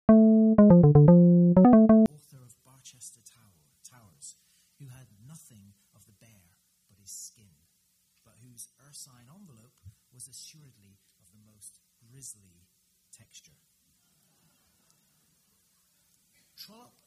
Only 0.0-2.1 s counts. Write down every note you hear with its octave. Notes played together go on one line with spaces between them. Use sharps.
A3
G#3
F3
D3
D3
F3
F#3
B3
A3
A3